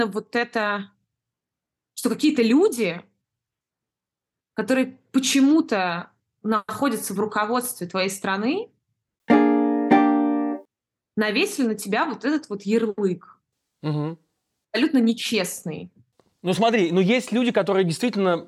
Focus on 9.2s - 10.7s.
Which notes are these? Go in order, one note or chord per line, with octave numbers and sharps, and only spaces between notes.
A#3 D4 G#4
A#3 D4 G4